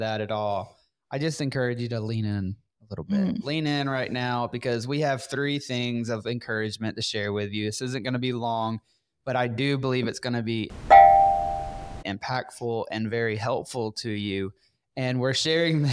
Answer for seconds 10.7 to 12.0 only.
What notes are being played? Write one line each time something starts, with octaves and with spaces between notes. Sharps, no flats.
D#5 F5 G5